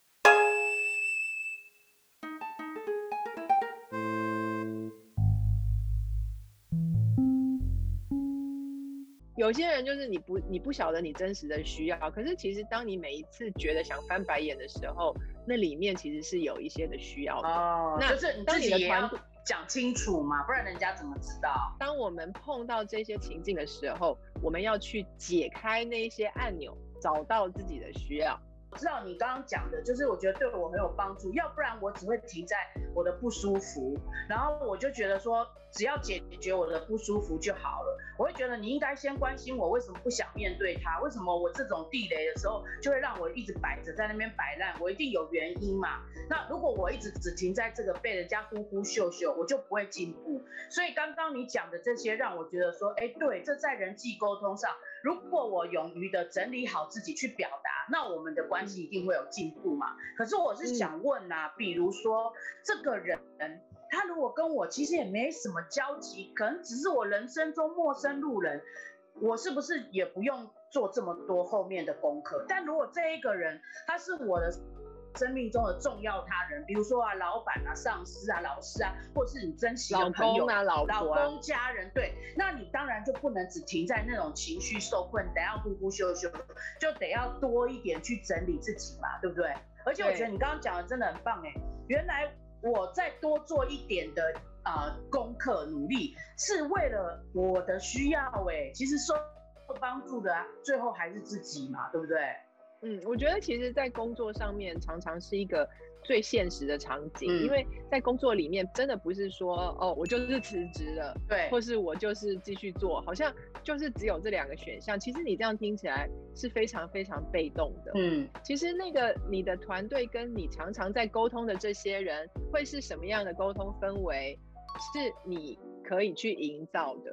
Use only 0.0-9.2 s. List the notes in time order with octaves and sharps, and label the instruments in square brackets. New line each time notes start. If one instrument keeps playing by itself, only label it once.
[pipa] G#4 F5 G#5 [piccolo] E7
[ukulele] D#4
A5
D#4
A4
G#4
G#5
A#4
E4
G5
A#4
[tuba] A2 [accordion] C5
[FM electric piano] G#1
[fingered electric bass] E3
A2
C4
F1
C#4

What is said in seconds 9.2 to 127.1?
有些人就是你不你不晓得你真实的需要，可是其实当你每一次觉得想翻白眼的时候，那里面其实是有一些的需要的。哦，那就是你自己也要讲清楚嘛，不然人家怎么知道？当我们碰到这些情境的时候，我们要去解开那些按钮，找到自己的需要。知道你刚刚讲的，就是我觉得对我很有帮助，要不然我只会停在我的不舒服，然后我就觉得说，只要解决我的不舒服就好了。我会觉得你应该先关心我为什么不想面对他，为什么我这种地雷的时候就会让我一直摆着在那边摆烂，我一定有原因嘛。那如果我一直只停在这个被人家呼呼秀秀，我就不会进步。所以刚刚你讲的这些，让我觉得说，哎，对，这在人际沟通上。如果我勇于的整理好自己去表达，那我们的关系一定会有进步嘛。可是我是想问啊，比如说这个人，他如果跟我其实也没什么交集，可能只是我人生中陌生路人，我是不是也不用做这么多后面的功课？但如果这一个人他是我的。生命中的重要他人，比如说啊，老板啊、上司啊、老师啊，或是你珍惜的朋友啊、老公、家人，对，那你当然就不能只停在那种情绪受困，得要呼呼休休，就得要多一点去整理自己嘛，对不对？而且我觉得你刚刚讲的真的很棒哎，原来我再多做一点的啊功课努力，是为了我的需要哎，其实受帮助的最后还是自己嘛，对不对？嗯，我觉得其实，在工作上面常常是一个最现实的场景，因为在工作里面，真的不是说哦，我就是辞职了，对，或是我就是继续做，好像就是只有这两个选项。其实你这样听起来是非常非常被动的。嗯，其实那个你的团队跟你常常在沟通的这些人，会是什么样的沟通氛围，是你可以去营造的。